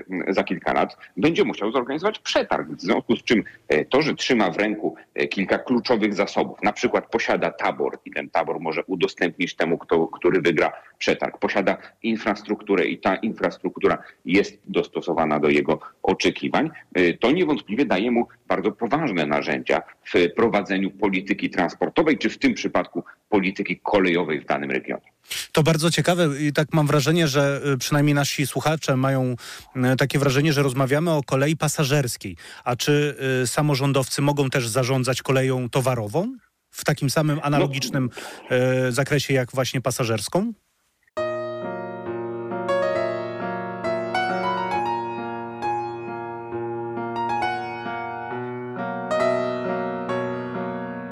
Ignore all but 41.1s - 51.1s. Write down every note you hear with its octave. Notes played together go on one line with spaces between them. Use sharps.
A#2 D#5
F#3 A#3
A#2
F#3 A#3
C#5
D#5
A#2 E5
F#3 A#3
A#2 E5
F#5
F#3 A#3
B5
A#5
A#2 G#5
A#5
A#3
A#2 G#5
A#3
A#2
A#3
A#5
G#5
A#2 F#5
A#3
B2
F#3 A#3
D#5
B2 E5
F#3 A#3
B2 C#5
F#3 A#3